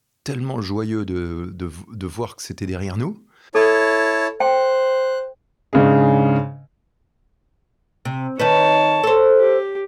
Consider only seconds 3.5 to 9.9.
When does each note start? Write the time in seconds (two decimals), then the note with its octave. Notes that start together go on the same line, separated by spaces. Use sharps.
3.55 E4 A4 C#5 A5
4.40 C5 G5 F#6
5.73 G#2 C#3 D4 G#4
8.05 C3
8.39 D#3 D#4 B4 C#5 A5
9.03 A4 C5
9.39 G4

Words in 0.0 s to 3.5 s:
tellement joyeux de, de- voir que c'était derrière nous,